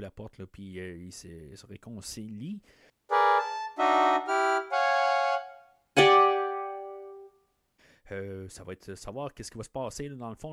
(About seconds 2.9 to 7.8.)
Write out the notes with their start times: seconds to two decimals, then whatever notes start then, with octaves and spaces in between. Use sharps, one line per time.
3.11 G#4 A#4 B4 D5
3.38 A5
3.79 D4 D#4 F#4 D#5 E5
4.28 E4 G4 F6
4.72 C#5 F5 F#5 G#5
5.97 G4 D5 F#5 G#5